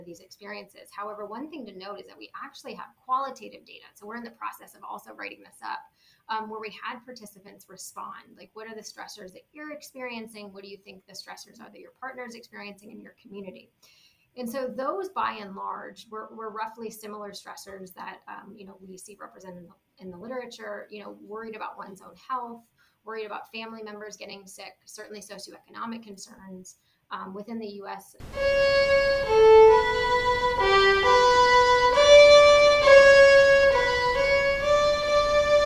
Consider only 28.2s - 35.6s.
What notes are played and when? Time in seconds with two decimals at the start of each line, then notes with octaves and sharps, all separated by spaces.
28.36 C#5
29.25 A4
29.70 B4
30.60 G4
31.04 B4
31.94 D5
32.83 C#5
33.73 B4
34.18 C#5
34.62 D5
35.06 D5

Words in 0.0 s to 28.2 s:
of these experiences. However, one thing to note is that we actually have qualitative data. So we're in the process of also writing this up um, where we had participants respond. Like, what are the stressors that you're experiencing? What do you think the stressors are that your partner is experiencing in your community? And so those, by and large, were, were roughly similar stressors that um, you know we see represented in the, in the literature. You know, worried about one's own health, worried about family members getting sick, certainly socioeconomic concerns um, within the US